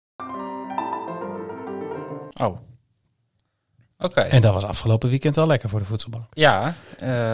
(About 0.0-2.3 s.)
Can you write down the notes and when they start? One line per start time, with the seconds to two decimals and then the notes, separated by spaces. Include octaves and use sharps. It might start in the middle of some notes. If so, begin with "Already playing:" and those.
0.20 C4 D6
0.29 C6
0.34 G3
0.39 A#5
0.49 C4
0.64 G3
0.70 G5
0.78 A2 A5
0.93 A2 A5
1.08 F3 C5
1.21 G2 A#4
1.36 A2 A4
1.49 C4 A#4
1.57 A4
1.66 G2 G4
1.81 D#3 A4
1.91 A#4
1.95 D3 C5
2.10 D3